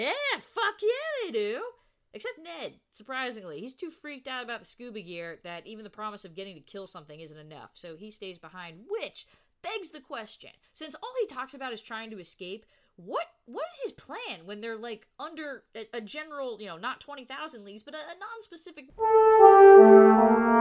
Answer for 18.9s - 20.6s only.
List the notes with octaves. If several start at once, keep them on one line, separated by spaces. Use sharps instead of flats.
A4
G4
A3
A#3